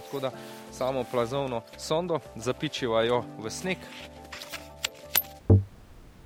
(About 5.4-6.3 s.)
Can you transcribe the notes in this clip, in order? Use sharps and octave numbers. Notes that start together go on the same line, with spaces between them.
G2